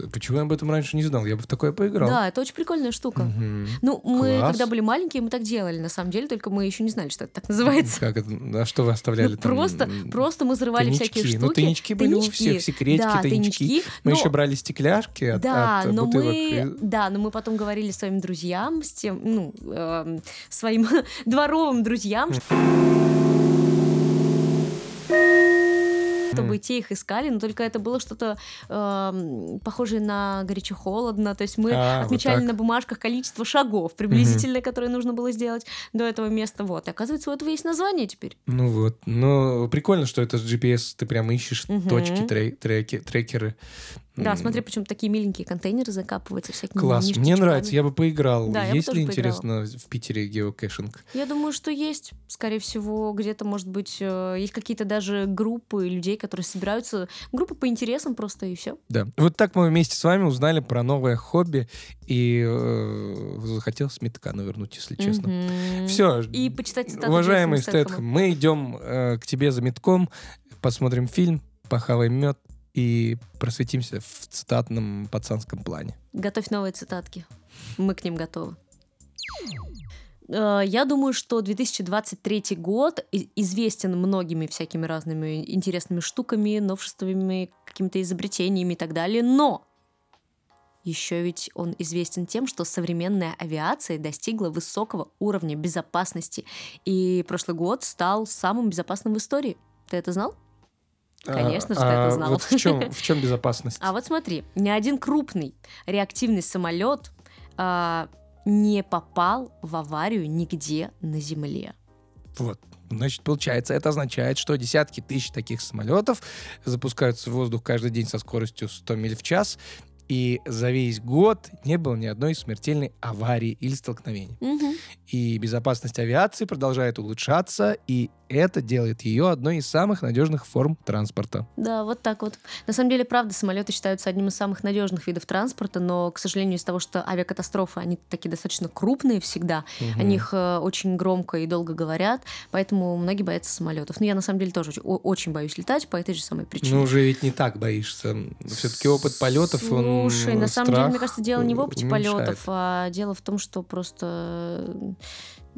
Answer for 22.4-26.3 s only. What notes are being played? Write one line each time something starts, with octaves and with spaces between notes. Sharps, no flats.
D#3 F#3 G#3 A3 C4 F4
F4 D#5 A#6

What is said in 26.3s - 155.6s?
чтобы те их искали, но только это было что-то эм, похожее на горячо-холодно, то есть мы А, вот отмечали так. на бумажках количество шагов приблизительно, которые нужно было сделать до этого места, вот. И оказывается, у этого есть название теперь. Ну вот. Ну, прикольно, что это с GPS. Ты прямо ищешь Мгм. точки, трей- треки, трекеры. Да, М, смотри, причем такие миленькие контейнеры закапываются всякими Класс. Мне нравится. Я бы поиграл. Да, есть тоже ли, поиграла. интересно, в Питере геокэшинг? Я думаю, что есть, скорее всего, где-то, может быть, э, есть какие-то даже группы людей, которые собираются, группы по интересам просто, и все. Да. Вот так мы вместе с вами узнали про новое хобби. И э, захотелось медка навернуть, если честно. Все. И почитать цитаты Уважаемый. Стэтхэм, мы идем э, к тебе за медком, посмотрим фильм, похаваем мед и просветимся в цитатном пацанском плане. Готовь новые цитатки. Мы к ним готовы. Э, Я думаю, что 2023 год известен многими всякими разными интересными штуками, новшествами, какими-то изобретениями и так далее, но еще ведь он известен тем, что современная авиация достигла высокого уровня безопасности, и прошлый год стал самым безопасным в истории. Ты это знал? Конечно же, ты это знал. А, Вот в чем, в чем безопасность? А вот смотри, ни один крупный реактивный самолет а, не попал в аварию нигде на Земле. Вот. Значит, получается, это означает, что десятки тысяч таких самолетов запускаются в воздух каждый день со скоростью 100 миль в час, и за весь год не было ни одной смертельной аварии или столкновения. Мгм. И безопасность авиации продолжает улучшаться, и это делает ее одной из самых надежных форм транспорта. Да, вот так вот. На самом деле, правда, самолеты считаются одним из самых надежных видов транспорта, но, к сожалению, из-за того, что авиакатастрофы, они такие достаточно крупные всегда, о них э, очень громко и долго говорят, поэтому многие боятся самолетов. Но я, на самом деле, тоже очень, боюсь летать по этой же самой причине. Ну, уже ведь не так боишься. Все-таки опыт полетов, он Слушай, на самом деле, мне кажется, дело не в опыте уменьшает. полетов, а дело в том, что просто